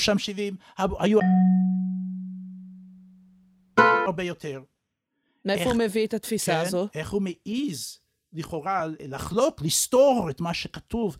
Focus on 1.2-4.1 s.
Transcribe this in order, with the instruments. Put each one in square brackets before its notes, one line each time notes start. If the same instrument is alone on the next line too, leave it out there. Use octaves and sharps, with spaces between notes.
[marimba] F#3
[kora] F4 A4 B4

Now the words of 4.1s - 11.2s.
הרבה יותר. מאיפה איך- הוא מביא את התפיסה כן, הזו? איך הוא מעז לכאורה לחלוק, לסתור את מה שכתוב.